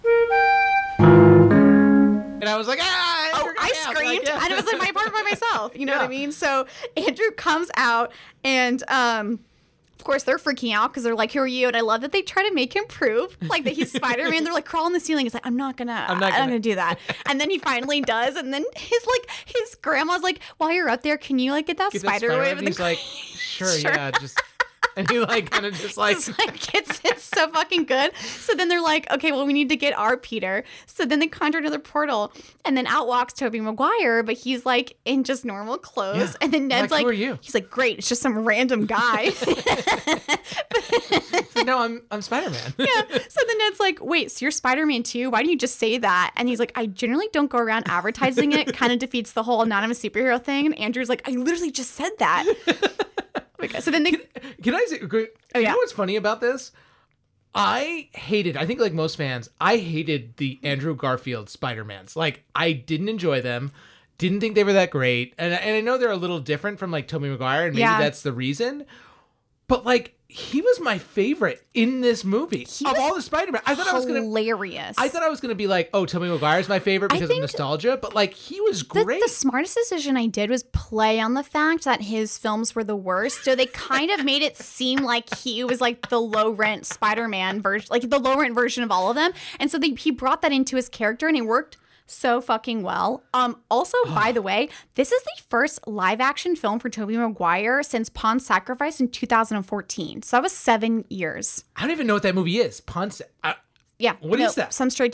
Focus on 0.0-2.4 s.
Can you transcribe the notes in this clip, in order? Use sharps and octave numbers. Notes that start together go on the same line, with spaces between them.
A#4
G5
G#2 D#3 E3 F4
G#3 C#4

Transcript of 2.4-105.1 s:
and I was like, ah! Oh, I screamed, like, yeah. and it was like my part by myself. You know what I mean? So Andrew comes out, and um, course they're freaking out because they're like, "Who are you?" And I love that they try to make him prove like that he's Spider Man. They're like crawling the ceiling. He's like, "I'm not gonna, I'm not gonna." gonna do that." And then he finally does, and then his like his grandma's like, "While you're up there, can you like get that Get spider web?" the He's like, sure, yeah, just, and he like kind of just like, It's like it's, it's so fucking good. So then they're like, okay, well, we need to get our Peter. So then they conjure another portal, and then out walks Tobey Maguire, but he's like in just normal clothes. Yeah. And then Ned's Like, like, who are you? He's like, great, it's just some random guy. no, I'm I'm Spider Man. yeah. So then Ned's like, wait, so you're Spider Man too? Why do you just say that? And he's like, I generally don't go around advertising it. kind of defeats the whole anonymous superhero thing. And Andrew's like, I literally just said that. God. So then they. Can I say? Oh, yeah. you know what's funny about this? I hated. I think like most fans, I hated the Andrew Garfield Spider Mans. Like I didn't enjoy them. Didn't think they were that great, and and I know they're a little different from like Tobey Maguire, and maybe Yeah. that's the reason. But like he was my favorite in this movie of all the Spider Man. I thought I was gonna. hilarious. I thought I was gonna be like, oh, Tobey Maguire's my favorite because of nostalgia, but like he was The, great. the smartest decision I did was play on the fact that his films were the worst. So they kind of made it seem like he was like the low rent Spider Man version, like the low rent version of all of them. And so they, he brought that into his character and it worked so fucking well. Um, also, by the way, this is the first live action film for Tobey Maguire since Pawn's Sacrifice in 2014. So that was seven years. I don't even know what that movie is. Ponce. I, Yeah. What What is that? Some straight